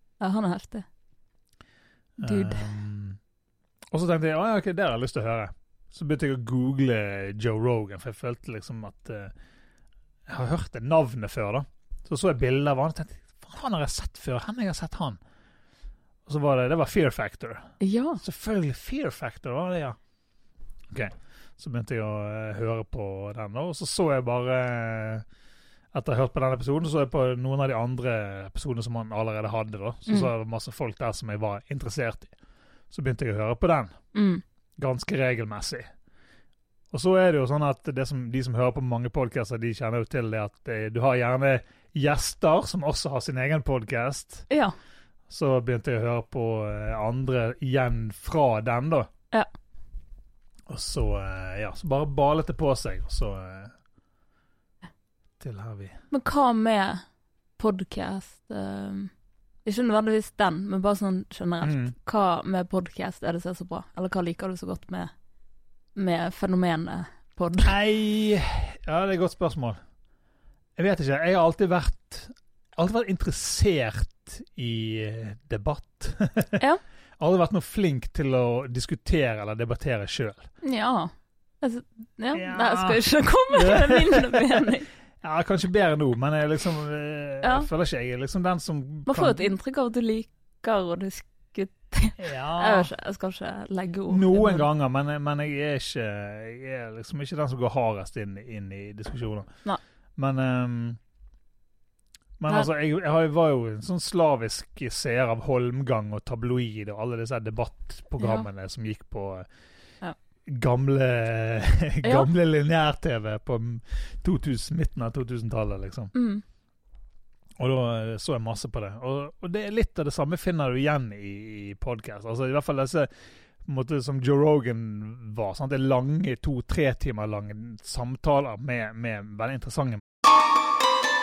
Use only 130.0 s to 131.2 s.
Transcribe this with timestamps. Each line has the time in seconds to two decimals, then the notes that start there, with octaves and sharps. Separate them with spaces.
130.24 D#4 A5 C#6 D6
130.40 A#5
130.56 D6
130.80 C5 B5
131.03 D5 A5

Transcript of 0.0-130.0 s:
Ja, han er heftig. Dude. Um, og så tenkte jeg at ja, det har jeg lyst til å høre. Så begynte jeg å google Joe Rogan, for jeg følte liksom at uh, Jeg har hørt det navnet før, da. Så så jeg bilder av han og tenkte han har jeg sett før. Hvor har jeg sett han? Og så var det Det var Fear Factor. Ja. Selvfølgelig Fear Factor var det, ja. Ok, Så begynte jeg å eh, høre på den, og så så jeg bare eh, Etter å ha hørt på den episoden, så jeg på noen av de andre episodene som han allerede hadde. da Så Mm. så var det masse folk der som jeg var interessert i. Så begynte jeg å høre på den Mm. ganske regelmessig. Og så er det jo sånn at det som, de som hører på mange podcaster, de kjenner jo til det at eh, du har gjerne gjester som også har sin egen podcast. Ja. Så begynte jeg å høre på andre igjen fra den, da. Ja. Og så, eh, ja, så bare balet det på seg, og så eh, til her vi Men hva med podkast? ikke nødvendigvis den, men bare sånn generelt. Mm. Hva med podkast er det som er så bra? Eller hva liker du så godt med, med fenomenet pod? Nei Ja, det er et godt spørsmål. Jeg vet ikke. Jeg har alltid vært Alltid vært interessert i eh, debatt. Ja. Aldri vært noe flink til å diskutere eller debattere sjøl. Ja. Altså, ja. Ja. Jeg skal ikke komme med min mening. Ja, kanskje bedre nå, men jeg liksom jeg Ja. Føler ikke jeg er liksom den som Man får et inntrykk av at du liker å diskutere Ja. jeg skal ikke legge ord Noen ganger, men, men jeg er ikke Jeg er liksom ikke den som går hardest inn, inn i diskusjoner. Nei. Men ehm, Men Nei. altså, jeg, jeg var jo en sånn slavisk seer av Holmgang og Tabloid og alle disse debattprogrammene som gikk på Ja. gamle Gamle lineær-TV på 2000, midten av 2000-tallet, liksom. Mm. Og da eh, så jeg masse på det. Og, og det er litt av det samme finner du igjen i, i podkast. Altså, I hvert fall disse måte, som Joe Rogan var. Sant? Det er lange, to-tre timer lange samtaler med, med veldig interessante